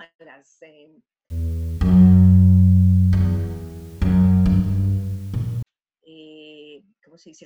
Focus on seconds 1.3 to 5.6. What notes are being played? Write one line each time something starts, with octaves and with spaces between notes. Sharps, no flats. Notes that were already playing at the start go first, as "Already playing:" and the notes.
Already playing: E2
F#2
E2
F#2
G2
A#2